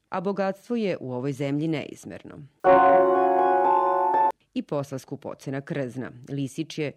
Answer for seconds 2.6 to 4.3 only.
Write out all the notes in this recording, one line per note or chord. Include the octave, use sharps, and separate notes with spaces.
F#3 C#4 F4 F#5
F#5
G#5
G#5
A5
A5